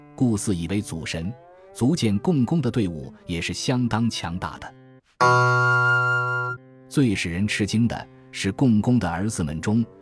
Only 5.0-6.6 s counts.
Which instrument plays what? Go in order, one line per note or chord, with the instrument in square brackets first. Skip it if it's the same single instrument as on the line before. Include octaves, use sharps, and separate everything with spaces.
[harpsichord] B2 [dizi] F6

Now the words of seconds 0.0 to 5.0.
故似以为祖神。足见共工的队伍也是相当强大的。